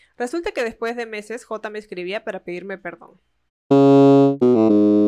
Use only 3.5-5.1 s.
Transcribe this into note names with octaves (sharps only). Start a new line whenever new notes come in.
C#3
B2
A2
G#2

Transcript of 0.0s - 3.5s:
Resulta que después de meses J me escribía para pedirme perdón.